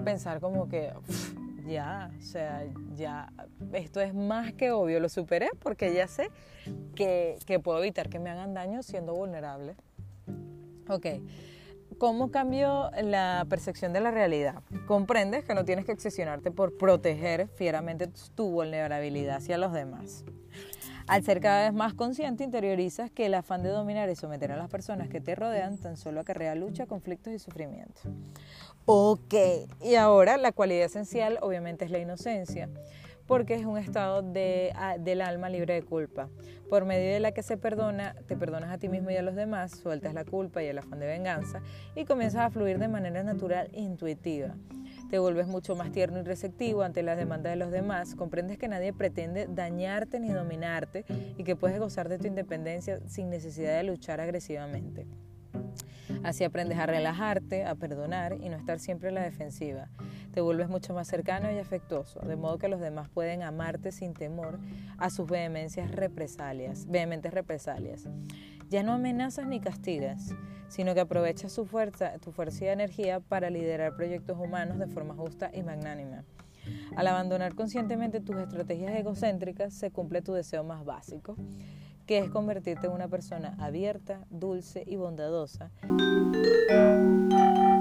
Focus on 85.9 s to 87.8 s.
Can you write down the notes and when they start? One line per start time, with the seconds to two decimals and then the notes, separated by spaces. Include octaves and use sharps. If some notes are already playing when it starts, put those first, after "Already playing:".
Already playing: F#3 A3 C4 D#4 F#4
85.99 G4
86.34 A4
86.44 A#4
86.54 A4
86.68 G3 A#3 F#4 D#5
87.31 G5
87.38 F#5
87.56 G5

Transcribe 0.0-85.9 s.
pensar como que ya, o sea, ya, esto es más que obvio, lo superé porque ya sé que, que puedo evitar que me hagan daño siendo vulnerable. Ok. ¿Cómo cambió la percepción de la realidad? Comprendes que no tienes que obsesionarte por proteger fieramente tu vulnerabilidad hacia los demás. Al ser cada vez más consciente, interiorizas que el afán de dominar y someter a las personas que te rodean tan solo acarrea lucha, conflictos y sufrimiento. Ok, y ahora la cualidad esencial obviamente es la inocencia porque es un estado de, del alma libre de culpa, por medio de la que se perdona, te perdonas a ti mismo y a los demás, sueltas la culpa y el afán de venganza y comienzas a fluir de manera natural e intuitiva. Te vuelves mucho más tierno y receptivo ante las demandas de los demás, comprendes que nadie pretende dañarte ni dominarte y que puedes gozar de tu independencia sin necesidad de luchar agresivamente. Así aprendes a relajarte, a perdonar y no estar siempre en la defensiva. Te vuelves mucho más cercano y afectuoso, de modo que los demás pueden amarte sin temor a sus vehemencias represalias, vehementes represalias. Ya no amenazas ni castigas, sino que aprovechas su fuerza, tu fuerza y energía para liderar proyectos humanos de forma justa y magnánima. Al abandonar conscientemente tus estrategias egocéntricas, se cumple tu deseo más básico, que es convertirte en una persona abierta, dulce y bondadosa,